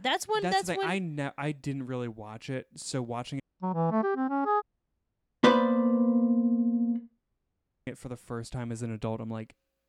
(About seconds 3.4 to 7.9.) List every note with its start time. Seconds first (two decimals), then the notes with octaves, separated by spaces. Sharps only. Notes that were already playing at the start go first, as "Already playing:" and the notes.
3.62 F#3
3.74 E3
3.91 A3
4.03 G4
4.16 C4
4.29 C#4
4.45 G#4
5.44 A#3 B3 B4 C5 D5 B5